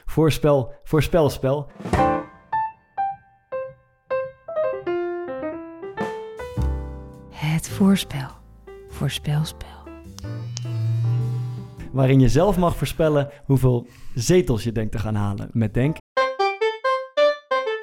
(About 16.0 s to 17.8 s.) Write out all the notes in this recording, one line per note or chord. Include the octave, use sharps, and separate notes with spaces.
C5
G4
A4
C5
D5
C5
A4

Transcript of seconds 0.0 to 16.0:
voorspel, voorspelspel. Het voorspel. Voorspelspel. Waarin je zelf mag voorspellen hoeveel zetels je denkt te gaan halen met Denk.